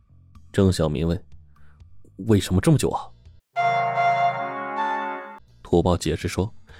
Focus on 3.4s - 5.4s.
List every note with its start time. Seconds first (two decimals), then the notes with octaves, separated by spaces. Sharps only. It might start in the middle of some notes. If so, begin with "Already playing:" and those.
3.56 C3 D#3 F#3 F5
3.96 F5
4.37 G#3 C#4 F#4
4.77 A5